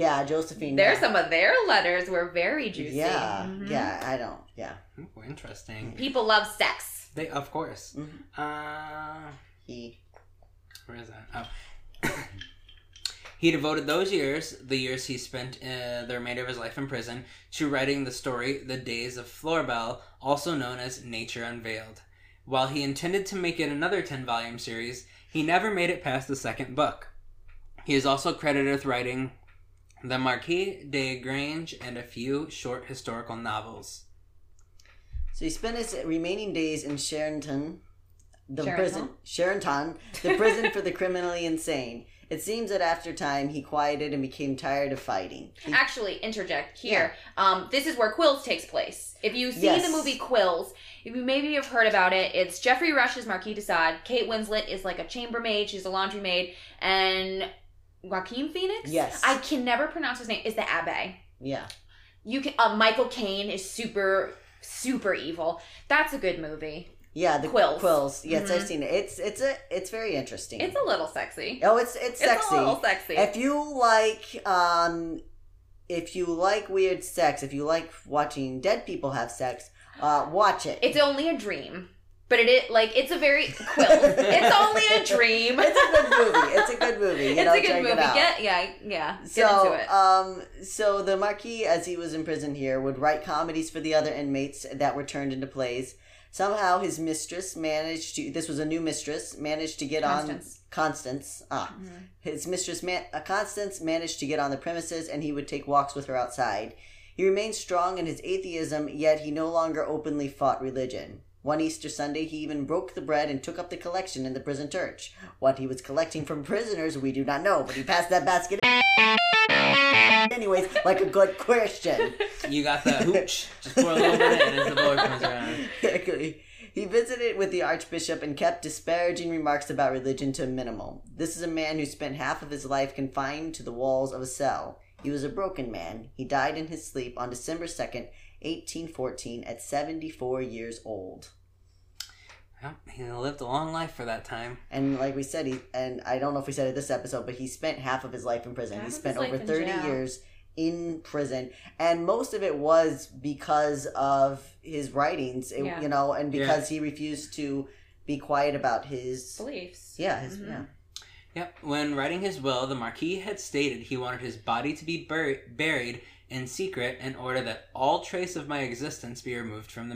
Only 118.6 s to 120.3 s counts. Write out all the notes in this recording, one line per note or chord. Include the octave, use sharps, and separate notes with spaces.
B3
G5
A3
F5
A4
C#2
C#4
A2
A3